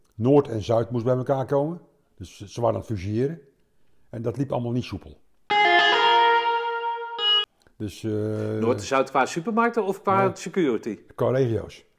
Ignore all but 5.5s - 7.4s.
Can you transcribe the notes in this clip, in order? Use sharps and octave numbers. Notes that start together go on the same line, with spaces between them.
G#4
F4
G#4
A#4
G#4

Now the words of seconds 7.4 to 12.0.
Dus Noord en Zuid qua supermarkten of qua security? qua regio's.